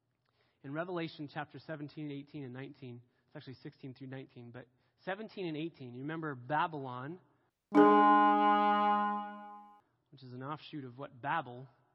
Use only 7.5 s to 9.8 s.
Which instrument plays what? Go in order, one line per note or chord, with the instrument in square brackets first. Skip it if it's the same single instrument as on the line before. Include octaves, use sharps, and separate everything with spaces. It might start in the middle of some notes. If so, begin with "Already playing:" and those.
[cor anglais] G#3 [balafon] D4 G#4